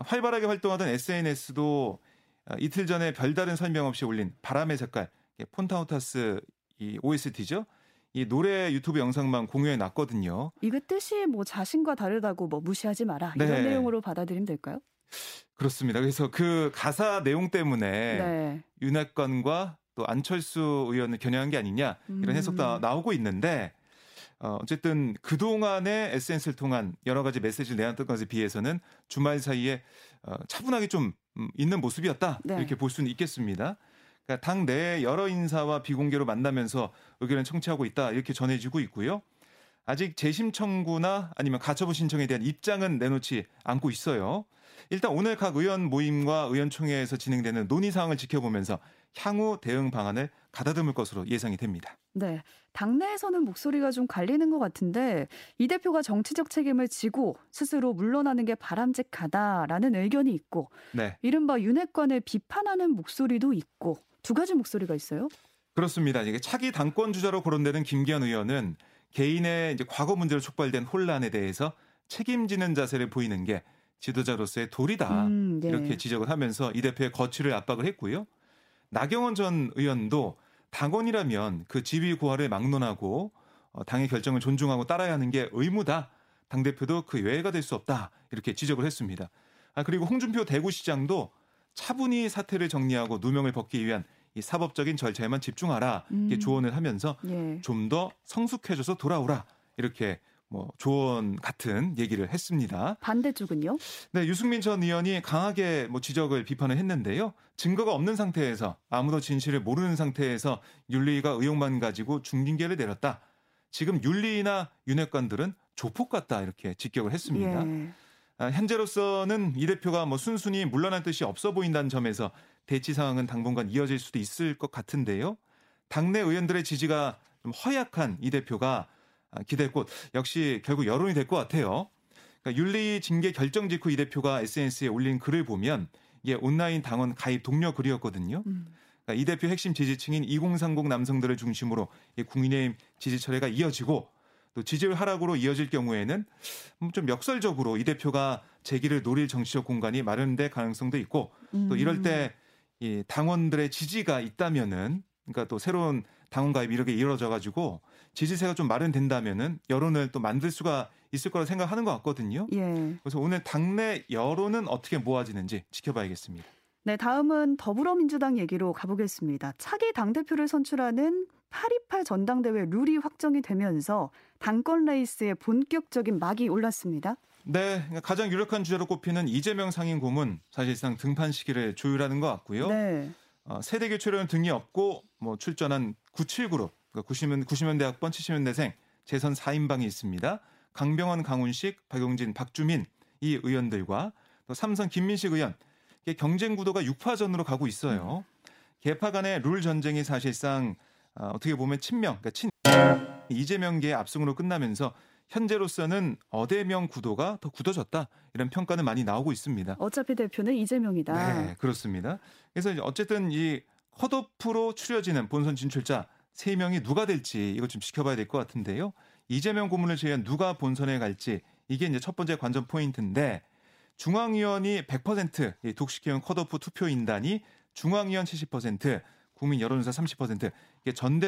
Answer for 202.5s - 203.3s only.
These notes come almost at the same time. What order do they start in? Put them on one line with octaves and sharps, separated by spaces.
C#3 G#2 F2